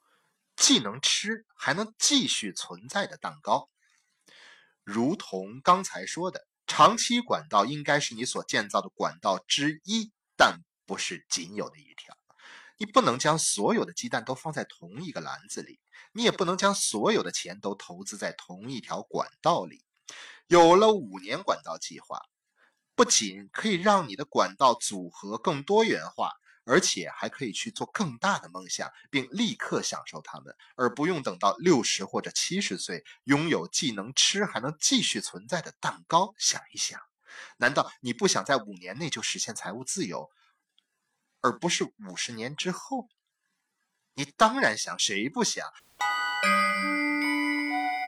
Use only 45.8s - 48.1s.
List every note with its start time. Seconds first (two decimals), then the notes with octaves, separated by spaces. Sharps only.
46.01 G#5 B5 D#6 F#6 B6
46.43 G3 D5 D#6 G#6 C7 D7
46.81 D4
47.22 B5 C#7
47.70 F#5